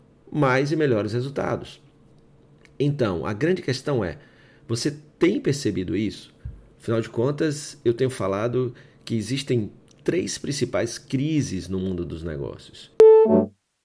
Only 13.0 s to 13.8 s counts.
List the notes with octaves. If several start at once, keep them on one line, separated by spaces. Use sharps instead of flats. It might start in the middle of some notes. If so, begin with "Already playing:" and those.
Already playing: A4
G2 F#3 A3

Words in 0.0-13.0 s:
mais e melhores resultados. Então, a grande questão é: você tem percebido isso? Afinal de contas, eu tenho falado que existem três principais crises no mundo dos negócios.